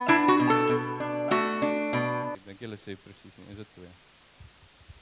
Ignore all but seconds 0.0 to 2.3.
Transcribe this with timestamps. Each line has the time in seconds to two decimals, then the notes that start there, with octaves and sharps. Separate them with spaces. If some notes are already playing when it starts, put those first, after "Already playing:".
Already playing: B3
0.08 D4 E4
0.28 F#4
0.40 B2
0.50 A4
0.69 B2
1.00 D4
1.31 A3 F#4
1.62 D4
1.93 B2